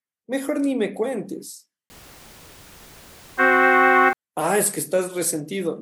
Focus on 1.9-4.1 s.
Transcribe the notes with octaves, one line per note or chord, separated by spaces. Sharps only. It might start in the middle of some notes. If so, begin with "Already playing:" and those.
C4 F#4 C5